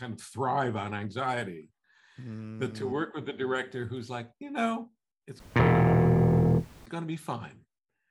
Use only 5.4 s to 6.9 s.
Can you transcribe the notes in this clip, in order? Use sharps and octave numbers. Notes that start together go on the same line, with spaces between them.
E1 A#2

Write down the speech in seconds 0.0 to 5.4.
kind of thrive on anxiety that to Mm. work with the director who's like, you know, it's